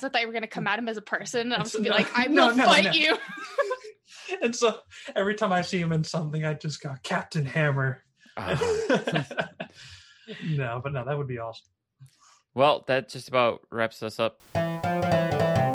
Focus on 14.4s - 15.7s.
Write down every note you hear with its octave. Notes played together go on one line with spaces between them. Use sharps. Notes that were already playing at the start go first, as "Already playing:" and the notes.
E3
F3
F3
E3
D3
E3
C3